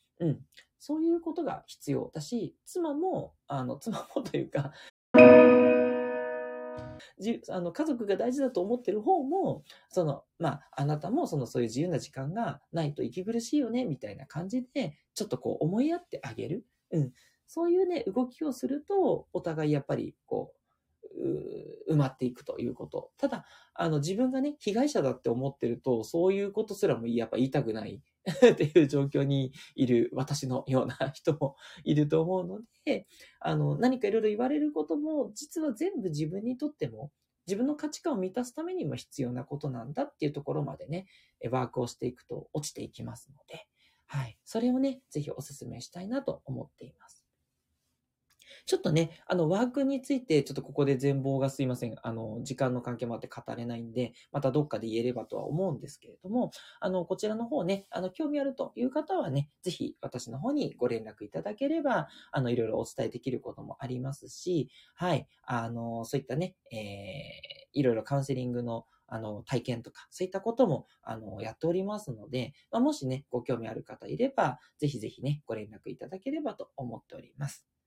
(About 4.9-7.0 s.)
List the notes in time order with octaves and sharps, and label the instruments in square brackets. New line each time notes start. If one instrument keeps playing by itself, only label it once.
[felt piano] B3 D#4 D#5 D#7